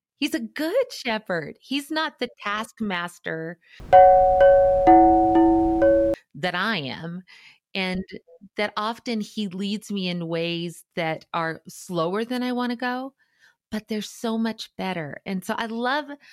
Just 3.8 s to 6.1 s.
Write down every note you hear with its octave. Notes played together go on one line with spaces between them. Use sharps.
C#5 F#5
C#5
E4 F#5
E4
C#5